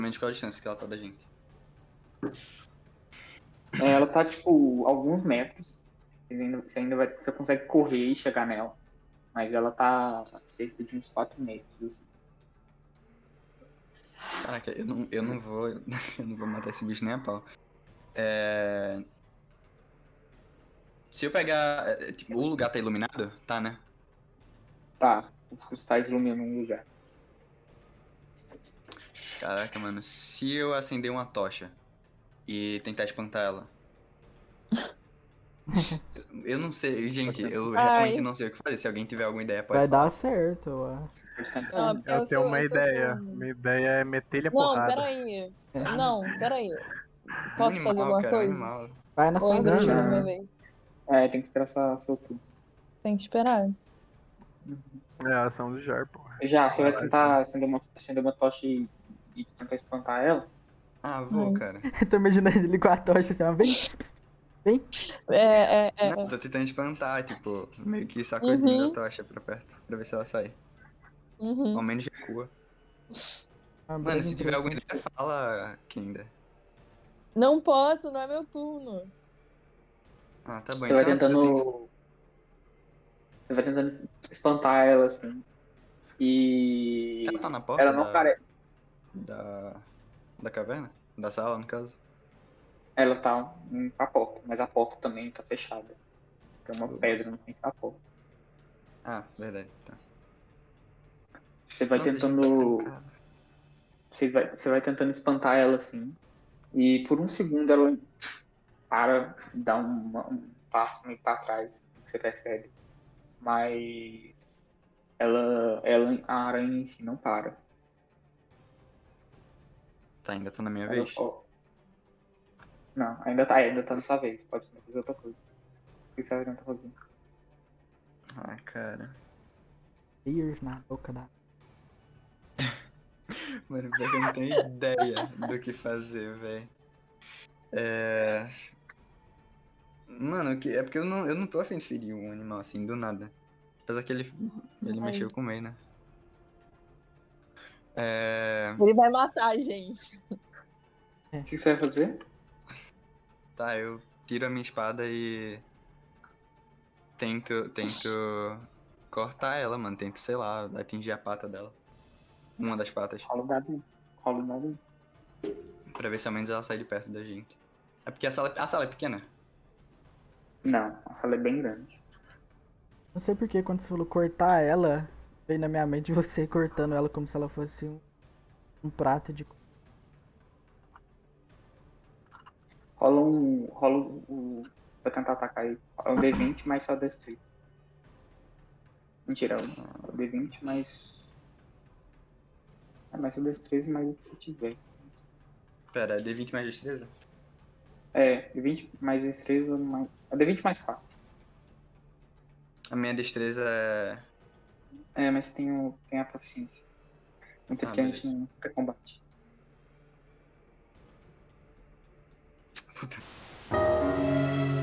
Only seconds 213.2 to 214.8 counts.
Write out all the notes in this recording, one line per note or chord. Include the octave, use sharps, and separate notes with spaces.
D#1 G4 D#5
F#2 C#3 E5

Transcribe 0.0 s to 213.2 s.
ou menos qual a distância que ela tá da gente? É, ela tá, tipo, alguns metros. Você ainda, você ainda vai. Você consegue correr e chegar nela. Mas ela tá cerca de uns 4 metros, assim. Caraca, eu não, eu não vou. Eu não vou matar esse bicho nem a pau. É. Se eu pegar. é, Tipo, o lugar tá iluminado? Tá, né? Tá, os cristais iluminam um lugar. Caraca, mano. Se eu acender uma tocha e tentar espantar ela. eu não sei, gente, eu Ai. realmente não sei o que fazer. Se alguém tiver alguma ideia, pode vai falar. dar certo, eu acho. Não, Eu, eu tenho sou- uma eu ideia. com- Minha ideia é meter-lhe a Não, porrada. peraí. Não, peraí. Posso Animal, fazer alguma cara, coisa? animal. Vai na não sua Não. minha vez? É, tem que esperar essa seu turno. Tem que esperar. É a ação do Jar, porra. Já, você vai Vai, tentar acender uma, acender uma tocha e, e tentar espantar ela? Ah, vou, cara. Eu tô imaginando ele com a tocha assim, ó. Vem. É, é, é. Não, tô tentando espantar, tipo, meio que sacudindo Uhum. a tocha pra perto, pra ver se ela sai. Uhum. Ao menos recua. Ah, Mano, se tiver alguma interessante. ideia, fala, Kinda. Não posso, não é meu turno. Ah, tá bom. Você vai então tentando. tenho- Você vai tentando espantar ela, assim. E. Ela tá na porta Ela não da... parece. Da... da caverna? Da sala, no caso? Ela tá indo pra porta, mas a porta também tá fechada. Tem uma pedra no frente da porta. Ah, verdade, tá. Você vai Nossa, a tentando. tá. Você vai, você vai tentando espantar ela assim. E por um segundo ela para, dá uma- um passo meio pra trás, que você percebe. Mas ela, ela, a aranha em si não para. Tá, ainda tá na minha vez? Não, ainda tá, ainda tá na sua vez. Pode fazer outra coisa. O que você vai tentar fazer? Ah, cara. Spears na boca da. Mano, pior que eu não tenho ideia do que fazer, velho. É. Mano, que- é porque eu não, eu não tô afim de ferir um animal assim, do nada. Apesar que ele, ele mexeu com o meio, né? É. Ele vai matar a gente. O que você vai fazer? Tá, eu tiro a minha espada e. Tento. Tento. Cortar ela, mano. Tento, sei lá, atingir a pata dela. Uma das patas. Rola o dado aí. Rola o dado aí. Pra ver se ao menos ela sai de perto da gente. É porque a sala, a sala é pequena. Não, a sala é bem grande. Não sei porque quando você falou cortar ela, veio na minha mente você cortando ela como se ela fosse um, um prato de. Rola um. Rola o. Pra tentar atacar aí. Rola um D20 mais só destreza. Mentira, o D20 mais. É mais só destreza mais o que você tiver. Pera, é D20 mais destreza? É, D20 mais destreza mais. É D20 mais 4. A minha destreza é. É, mas tem, o, tem a proficiência. Muito Ah, que a gente não tem combate. Puta